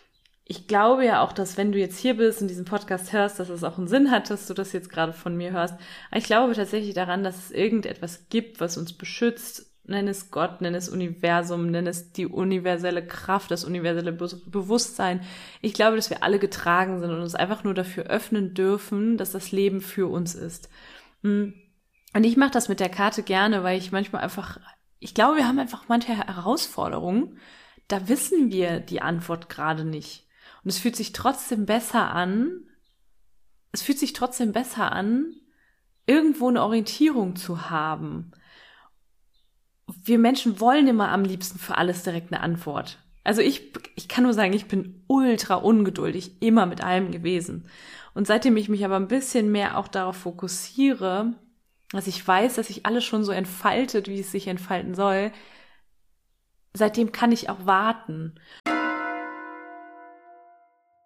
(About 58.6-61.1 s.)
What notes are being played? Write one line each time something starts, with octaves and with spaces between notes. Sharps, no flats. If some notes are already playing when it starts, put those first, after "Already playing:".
D#4 F4 B4 C#5 F5 B5 E6 C7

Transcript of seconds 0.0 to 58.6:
Ich glaube ja auch, dass wenn du jetzt hier bist und diesen Podcast hörst, dass es auch einen Sinn hat, dass du das jetzt gerade von mir hörst. Aber ich glaube tatsächlich daran, dass es irgendetwas gibt, was uns beschützt, nenn es Gott, nenn es Universum, nenn es die universelle Kraft, das universelle Be Bewusstsein. Ich glaube, dass wir alle getragen sind und uns einfach nur dafür öffnen dürfen, dass das Leben für uns ist. Hm. Und ich mache das mit der Karte gerne, weil ich manchmal einfach, ich glaube, wir haben einfach manche Herausforderungen, da wissen wir die Antwort gerade nicht. Und es fühlt sich trotzdem besser an, es fühlt sich trotzdem besser an, irgendwo eine Orientierung zu haben. Wir Menschen wollen immer am liebsten für alles direkt eine Antwort. Also ich, ich kann nur sagen, ich bin ultra ungeduldig, immer mit allem gewesen. Und seitdem ich mich aber ein bisschen mehr auch darauf fokussiere, dass ich weiß, dass sich alles schon so entfaltet, wie es sich entfalten soll, seitdem kann ich auch warten.